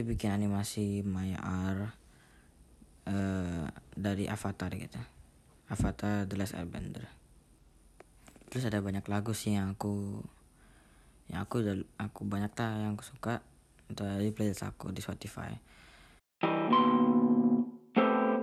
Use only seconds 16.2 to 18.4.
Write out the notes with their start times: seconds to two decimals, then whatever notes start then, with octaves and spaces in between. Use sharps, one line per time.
16.43 E3 G3 D#5
16.68 D#2 B2 C6
17.96 A3 B3 C4 G4 A4 C5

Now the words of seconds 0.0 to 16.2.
Chu bikin animasi My R uh, dari Avatar gitu. Avatar The Last Airbender. Terus ada banyak lagu sih yang aku yang aku udah aku banyak tak yang aku suka. Dari playlist aku di Spotify.